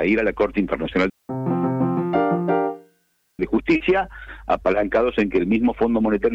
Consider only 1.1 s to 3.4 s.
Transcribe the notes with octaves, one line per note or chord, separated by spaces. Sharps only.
C3
F3 C4
C3
F3 C4
F3
D4 G4 A#4 F5
F3
D4 G4 A#4 F5